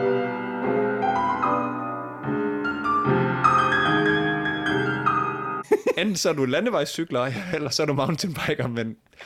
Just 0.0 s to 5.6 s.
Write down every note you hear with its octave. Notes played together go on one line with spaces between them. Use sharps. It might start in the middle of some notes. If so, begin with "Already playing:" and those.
Already playing: C2 B2 G3 B3 F5
B1 B2 G#3 C4
G5
B5
C6
B1 B2 B3 D4 D#6
D2 D3 G#3
F6
D6
D2 C3 F3
D#6
G6
G#6
D#2 D#3 G#3 G6
G#6
G#6
C2 C3 D#3 G#3 G6
F6
D#6